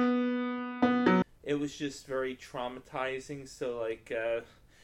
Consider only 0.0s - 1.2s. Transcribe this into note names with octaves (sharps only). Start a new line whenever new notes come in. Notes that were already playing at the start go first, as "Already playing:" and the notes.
Already playing: B3
B3
F#3